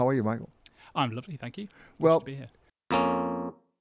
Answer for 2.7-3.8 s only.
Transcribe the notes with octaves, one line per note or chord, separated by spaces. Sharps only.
F2 A#3 C#4